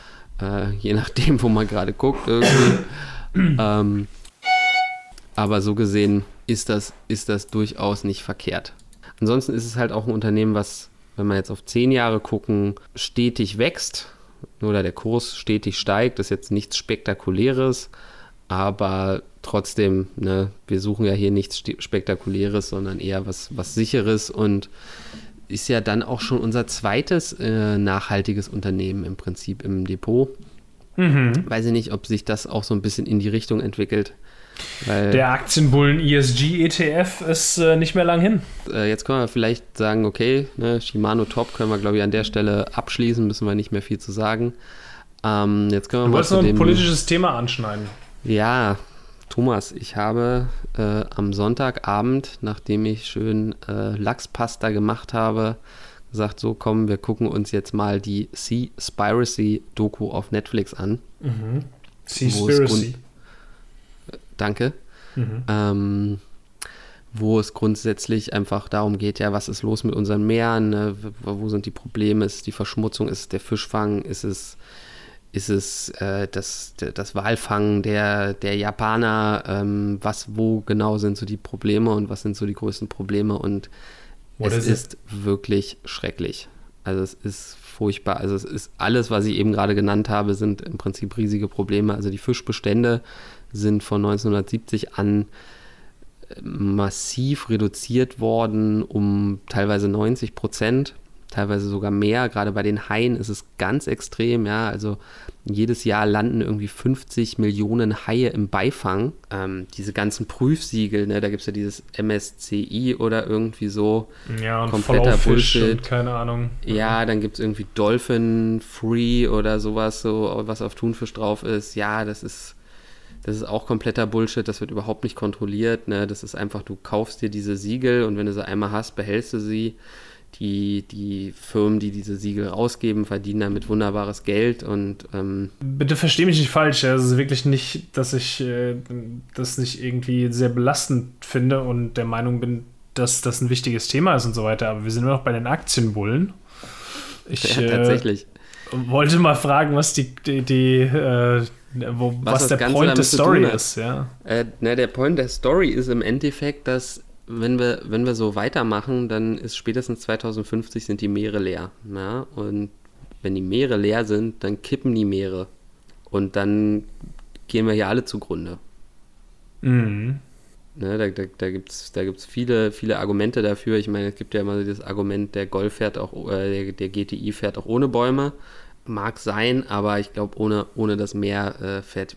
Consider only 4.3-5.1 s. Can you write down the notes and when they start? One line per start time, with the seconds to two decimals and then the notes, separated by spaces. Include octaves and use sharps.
4.44 F#5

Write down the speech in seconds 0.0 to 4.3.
Äh, je nachdem, wo man gerade guckt irgendwie. ähm,